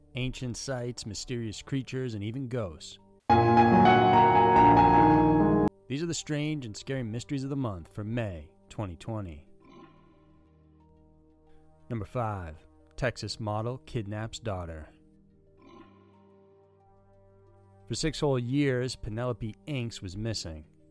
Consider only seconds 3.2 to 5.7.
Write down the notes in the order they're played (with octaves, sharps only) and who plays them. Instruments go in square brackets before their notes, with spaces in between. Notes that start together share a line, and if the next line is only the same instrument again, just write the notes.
[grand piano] A#2 G#5
G#5
F#3
F#5
A#3 A#5
G#5
A#1 A#5
G#5
D#3
G#3